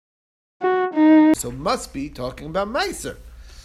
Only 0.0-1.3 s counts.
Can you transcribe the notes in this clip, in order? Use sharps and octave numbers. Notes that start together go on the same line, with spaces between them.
F#4
D#4